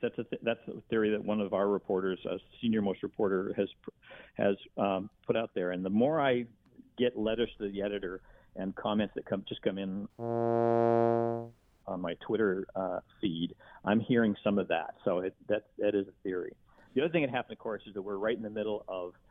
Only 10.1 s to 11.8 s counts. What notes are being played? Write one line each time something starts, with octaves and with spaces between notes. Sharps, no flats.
A#2